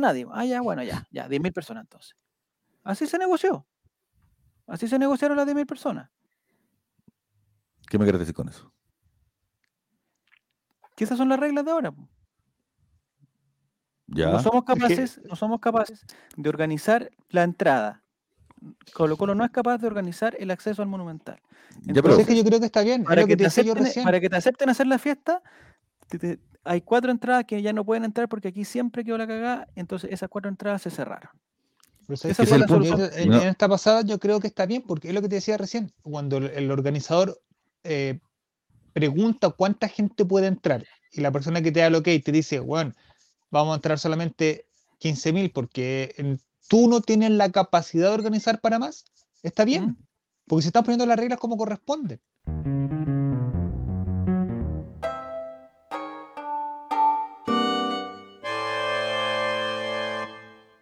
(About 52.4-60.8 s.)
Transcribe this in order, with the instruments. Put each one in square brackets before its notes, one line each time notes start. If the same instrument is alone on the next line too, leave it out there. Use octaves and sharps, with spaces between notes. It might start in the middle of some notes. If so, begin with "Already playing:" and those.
[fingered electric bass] D#2
C#3
D#3
C#3
B2
F2
B1
F#2
F#2
F#3
A#2
D#2
[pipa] C4 E5
D#3 G#4 A#4 C#5
D4
D4 G4 A4 A#4
[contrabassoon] G2 [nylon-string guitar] A#3 [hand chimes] C4 D6 [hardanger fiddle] F#5
[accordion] A2 C5 D5 G#5 C6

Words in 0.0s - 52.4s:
nadie. Ah, ya, bueno, ya, ya, diez mil personas entonces. Así se negoció. Así se negociaron las diez mil personas. ¿qué me quieres decir con eso? Que esas son las reglas de ahora. Ya, No somos capaces, no somos capaces de organizar la entrada. Colo Colo no es capaz de organizar el acceso al monumental. ya, Pero pero es que yo creo que está bien. Es Para que, que te acepten, recién. para que te acepten hacer la fiesta, te- te- hay cuatro entradas que ya no pueden entrar porque aquí siempre quedó la cagada, entonces esas cuatro entradas se cerraron. Pero ¿sabes Esa qué? fue la Yo- solución. En, No. en esta pasada yo creo que está bien, porque es lo que te decía recién, cuando el, el organizador eh, pregunta cuánta gente puede entrar y la persona que te da el ok te dice, bueno, vamos a entrar solamente 15.000 porque en- tú no tienes la capacidad de organizar para más, está bien, Mm. porque se están poniendo las reglas como corresponden.